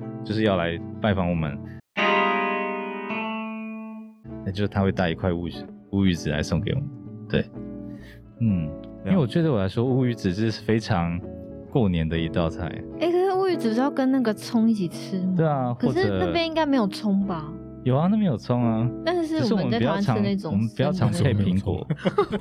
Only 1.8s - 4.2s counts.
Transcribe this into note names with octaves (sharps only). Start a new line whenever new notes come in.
G3 G#3 B3 D#4 F4 G#4
A3